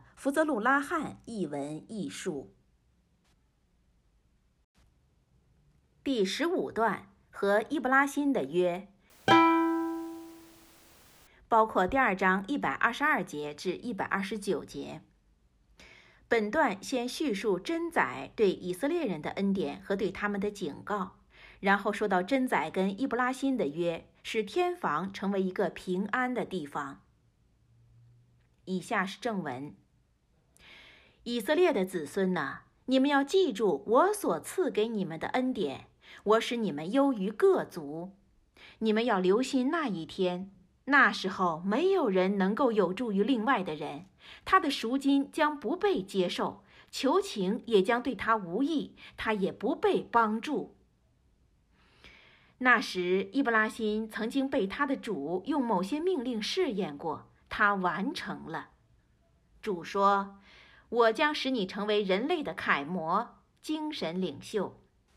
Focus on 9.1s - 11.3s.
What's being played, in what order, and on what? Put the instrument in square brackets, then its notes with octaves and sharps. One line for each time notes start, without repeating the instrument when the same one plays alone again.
[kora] E4 G5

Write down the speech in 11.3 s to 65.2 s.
包括第二章一百二十二节至一百二十九节。本段先叙述真宰对以色列人的恩典和对他们的警告，然后说到真宰跟伊布拉辛的约，使天房成为一个平安的地方。以下是正文：以色列的子孙呐，你们要记住我所赐给你们的恩典，我使你们优于各族。你们要留心那一天。那时候，没有人能够有助于另外的人，他的赎金将不被接受，求情也将对他无益，他也不被帮助。那时，伊布拉辛曾经被他的主用某些命令试验过，他完成了。主说：“我将使你成为人类的楷模、精神领袖。”